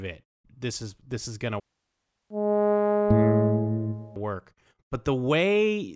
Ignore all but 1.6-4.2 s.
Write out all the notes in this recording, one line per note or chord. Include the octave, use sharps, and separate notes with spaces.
G#3
A2